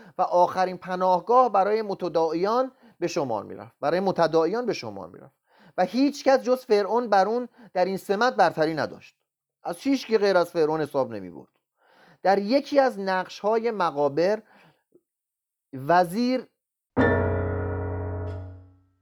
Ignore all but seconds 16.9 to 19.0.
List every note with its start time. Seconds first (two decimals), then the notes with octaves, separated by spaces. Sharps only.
16.97 F#1 B1 C#4 A#4 A6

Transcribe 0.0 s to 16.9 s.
و آخرین پناهگاه برای متداعیان به شمار می‌رفت. برای متداعیان به شمار می‌رفت. و هیچ کس جز فرعون بر اون در این سمت برتری نداشت. از هیچ که غیر از فرعون حساب نمی برد در یکی از نقش های مقابر وزیر